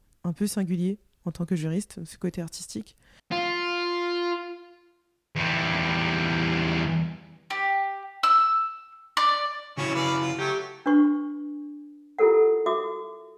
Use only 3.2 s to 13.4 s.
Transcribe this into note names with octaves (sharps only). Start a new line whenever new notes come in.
F4
E2 G3
G4
E6
D5
C#3 C#4 E4 F#4
B4 D5 F5
F4
F#3 A3 G4
D4 B4 C#6
E4 F4 G4 A4 A#4 F#5
F#4 E5 D6 D#6